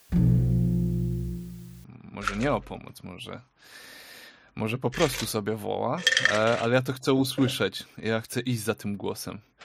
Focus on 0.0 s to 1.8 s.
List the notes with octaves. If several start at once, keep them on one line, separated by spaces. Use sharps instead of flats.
B1 F3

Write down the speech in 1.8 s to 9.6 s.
Może nie o pomoc, może, może po prostu sobie woła, e, ale ja to chcę usłyszeć. Ja chcę iść za tym głosem.